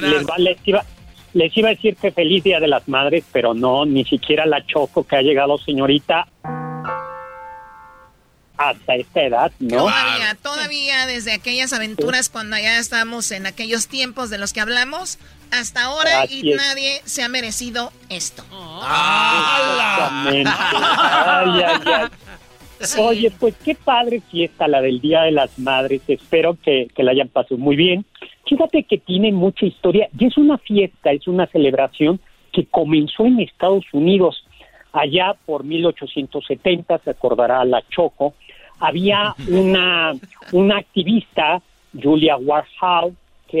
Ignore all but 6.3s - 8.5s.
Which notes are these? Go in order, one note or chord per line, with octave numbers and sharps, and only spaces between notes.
D#3 B3
C5 A5 C#6 D6 E6 F6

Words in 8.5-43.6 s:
hasta esta edad, ¿no? Todavía, todavía desde aquellas aventuras cuando ya estamos en aquellos tiempos de los que hablamos, hasta ahora Así y es. nadie se ha merecido esto. Exactamente. Ay, ay, ay. Oye, pues qué padre fiesta la del Día de las Madres. Espero que, que la hayan pasado muy bien. Fíjate que tiene mucha historia y es una fiesta, es una celebración que comenzó en Estados Unidos allá por 1870, se acordará la Choco. Había una, una activista, Julia Warhol, que